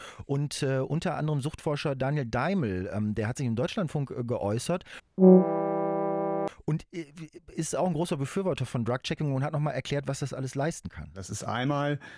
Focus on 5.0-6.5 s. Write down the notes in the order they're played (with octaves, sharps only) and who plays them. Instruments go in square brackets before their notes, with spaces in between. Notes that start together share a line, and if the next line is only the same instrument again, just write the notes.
[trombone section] E3 G3 [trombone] F#3